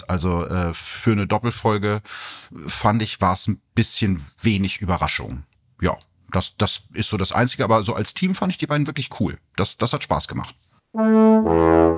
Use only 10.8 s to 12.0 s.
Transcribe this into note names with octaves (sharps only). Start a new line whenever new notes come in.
A3
E2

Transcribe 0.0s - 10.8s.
Also äh, für eine Doppelfolge fand ich, war es ein bisschen wenig Überraschung. Ja, das, das ist so das Einzige, aber so als Team fand ich die beiden wirklich cool. Das, das hat Spaß gemacht